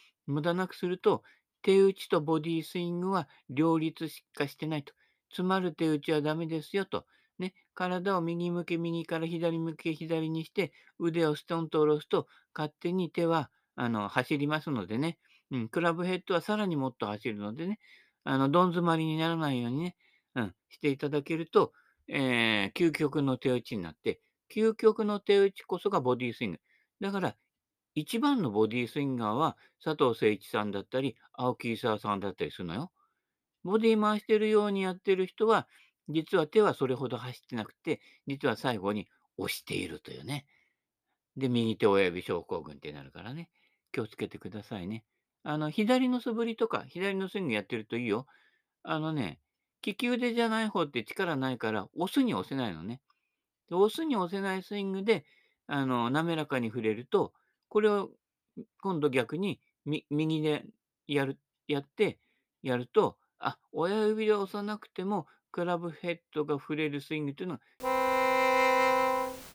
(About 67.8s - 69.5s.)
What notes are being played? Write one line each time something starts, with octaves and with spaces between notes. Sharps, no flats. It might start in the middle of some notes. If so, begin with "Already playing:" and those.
C4 B4